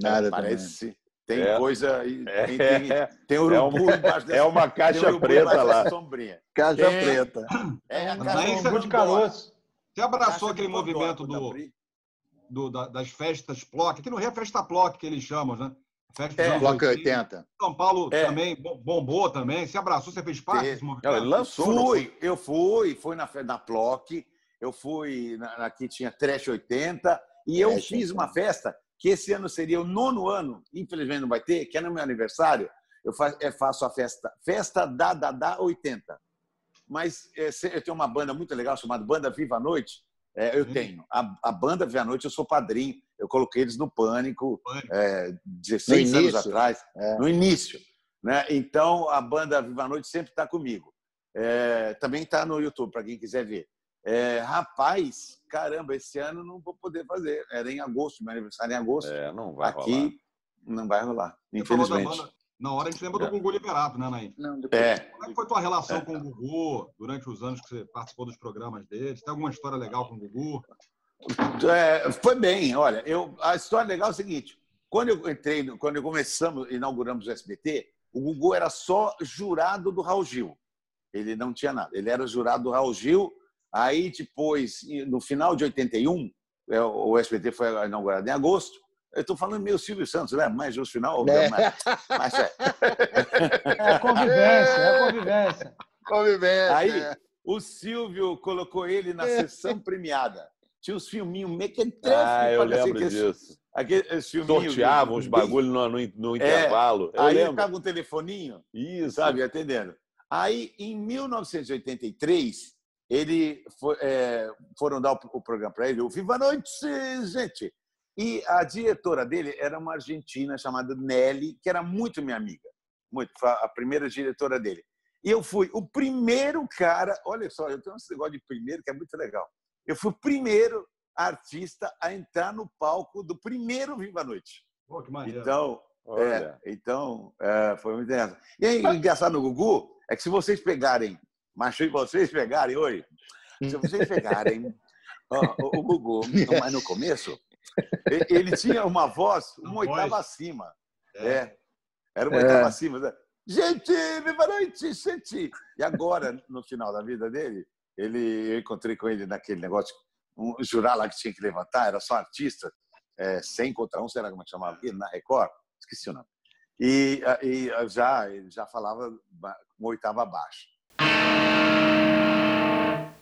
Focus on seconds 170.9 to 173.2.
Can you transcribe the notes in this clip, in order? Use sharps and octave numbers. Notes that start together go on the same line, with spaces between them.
D#3 A3